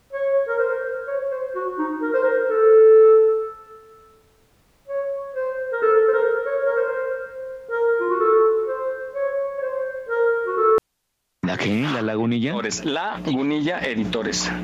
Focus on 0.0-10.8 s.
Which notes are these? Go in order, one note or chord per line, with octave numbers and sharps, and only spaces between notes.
C#5
A#4
C5
C#5
C5
F#4
D#4
A#4
C5
A#4
A4
C#5
C5
A#4
A4
C5
A#4
C#5
A#4
C5
A#4
F4
F#4
A4
C5
C#5
C#5
C5
A#4
F#4
A4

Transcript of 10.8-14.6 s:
¿La qué? ¿La Lagunilla? Editores. La Gunilla Editores.